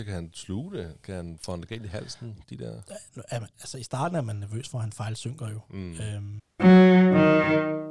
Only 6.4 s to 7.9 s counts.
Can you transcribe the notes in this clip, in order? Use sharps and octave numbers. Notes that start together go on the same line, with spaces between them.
F#3
D#3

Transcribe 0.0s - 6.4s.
Kan han sluge det? Kan han få en galt i halsen? De der... Er man, altså, i starten er man nervøs for, at han fejlsynker jo. Mm. Øhm,